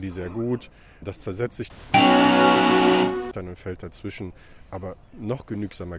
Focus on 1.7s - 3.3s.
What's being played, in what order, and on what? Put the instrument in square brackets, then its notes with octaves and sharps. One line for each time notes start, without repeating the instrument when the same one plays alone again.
[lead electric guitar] F#3 D#4 [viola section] B3 F#4 [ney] C#4 [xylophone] G5